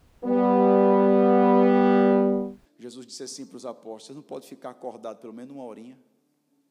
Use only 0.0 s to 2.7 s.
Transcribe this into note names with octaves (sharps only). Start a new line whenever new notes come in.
G3 B3